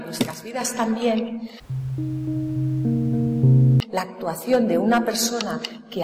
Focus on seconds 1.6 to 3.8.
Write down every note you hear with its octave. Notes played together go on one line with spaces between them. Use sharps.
C3
D#4
D#4
C3
A#3
A#3
C3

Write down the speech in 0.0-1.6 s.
en nuestras vidas también